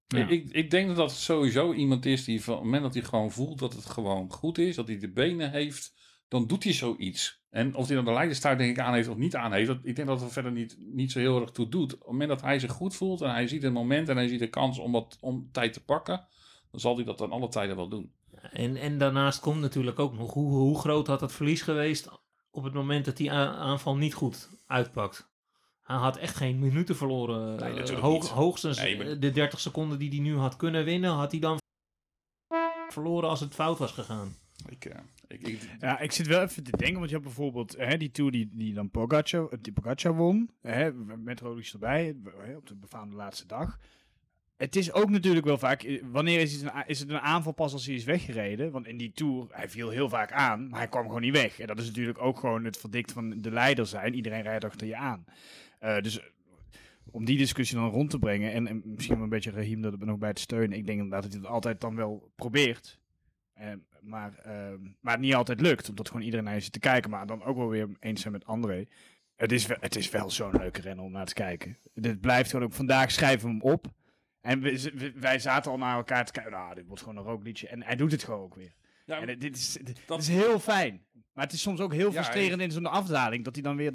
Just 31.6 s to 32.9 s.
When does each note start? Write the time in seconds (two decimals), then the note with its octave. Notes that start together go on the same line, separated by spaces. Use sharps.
32.52 E4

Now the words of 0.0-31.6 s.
Ja. Ik, ik denk dat dat sowieso iemand is die van het moment dat hij gewoon voelt dat het gewoon goed is, dat hij de benen heeft, dan doet hij zoiets. En of hij dan de leiderstrijd denk ik aan heeft of niet aan heeft, dat, ik denk dat het er verder niet, niet zo heel erg toe doet. Op het moment dat hij zich goed voelt en hij ziet het moment en hij ziet de kans om, wat, om tijd te pakken, dan zal hij dat aan alle tijden wel doen. En, en daarnaast komt natuurlijk ook nog hoe, hoe groot had het verlies geweest op het moment dat die aanval niet goed uitpakt. Hij had echt geen minuten verloren. Nee, Eh, hoog-. Hoogstens Nee, maar- de 30 seconden die hij nu had kunnen winnen, had hij dan